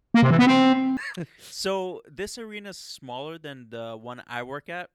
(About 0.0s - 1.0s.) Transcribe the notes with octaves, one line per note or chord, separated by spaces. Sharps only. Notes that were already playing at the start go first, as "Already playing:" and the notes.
A#3
C3
E3
B3
C4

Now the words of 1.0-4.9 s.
So this arena's smaller than the one I work at.